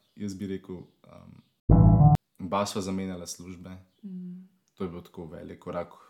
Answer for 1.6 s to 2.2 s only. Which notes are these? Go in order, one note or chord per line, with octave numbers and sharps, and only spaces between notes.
A1 G2 E3
D3